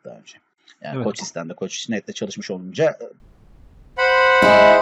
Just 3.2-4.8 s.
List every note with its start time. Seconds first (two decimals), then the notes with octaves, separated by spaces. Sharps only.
3.98 C5 F#5 B5
4.42 G#3 E4